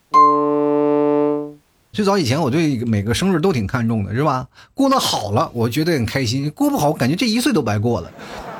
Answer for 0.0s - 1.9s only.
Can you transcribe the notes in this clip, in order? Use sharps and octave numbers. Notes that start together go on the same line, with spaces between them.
D3 C6